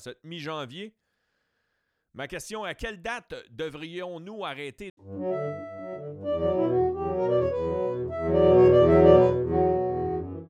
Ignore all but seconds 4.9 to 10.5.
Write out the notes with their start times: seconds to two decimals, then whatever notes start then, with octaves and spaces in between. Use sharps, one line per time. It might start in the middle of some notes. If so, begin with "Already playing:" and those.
5.00 G2
5.15 F#3
5.30 D3 E5
5.46 G2
5.62 G2
5.77 F#3
5.92 D3
6.08 G2
6.23 E2 D5
6.39 F#3 D5
6.54 B2 E4
6.70 E2 F#4
6.86 E2
6.93 G4
7.01 F#3
7.17 B2 A#4
7.29 D5
7.32 E2
7.40 C#5
7.48 E2 B4
7.63 F#3
7.79 B2
7.94 E2
8.10 E2 E5
8.25 F#3
8.34 D5
8.41 B2
8.56 E2 C#5
8.72 E2 D5
8.88 F#3 E5
9.03 B2 D5
9.18 E2 B4
9.34 E2
9.49 F#3 F#4
9.65 B2
9.80 E2
9.96 F#2
10.12 F#2
10.27 E3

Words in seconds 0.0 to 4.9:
cette mi-janvier Ma question, à quelle date devrions-nous arrêter